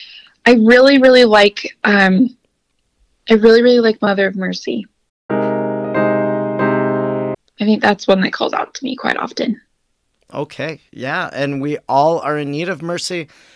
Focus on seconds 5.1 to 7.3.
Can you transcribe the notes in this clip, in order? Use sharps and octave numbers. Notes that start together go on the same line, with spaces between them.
C3 G#3 D#4 A#4
D#5
C3 G#3 D#4 C5
C3 G#3 D#4 C5